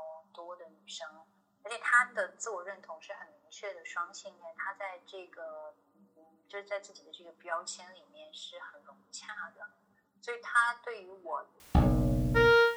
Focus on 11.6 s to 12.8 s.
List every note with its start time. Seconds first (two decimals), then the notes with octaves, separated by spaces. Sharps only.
11.74 F#1 B1
12.35 A#4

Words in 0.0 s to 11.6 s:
多的女生，而且他的自我认同是很明确的双性恋，他在这个嗯就是在自己的这个标签里面是很融洽的，所以他对于我。